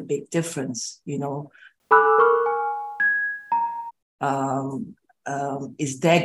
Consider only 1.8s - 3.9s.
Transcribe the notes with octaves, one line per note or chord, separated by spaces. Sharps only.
A4 G#5 B5 D6 E6 F#6
A#4 C#6 F6
G#5
G#6
A#5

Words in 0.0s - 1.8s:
big difference, you know.